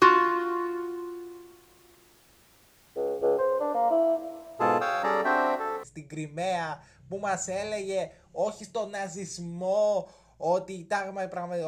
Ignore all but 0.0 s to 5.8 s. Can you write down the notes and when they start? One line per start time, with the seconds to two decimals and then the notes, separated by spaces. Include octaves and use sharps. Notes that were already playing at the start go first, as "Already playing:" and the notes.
0.02 F4 F#4
2.96 C#2
3.22 C#2
3.38 C5
3.60 D4
3.74 A#3
3.91 E4
4.60 G#2 B2 F4 G#4 A4 A5
4.81 C#5 F5 G5 D#6 E6
5.03 G3 C#4 G#4 A4 D5 A#5
5.25 C4 D4 F#4 C5 E5 G5
5.59 A4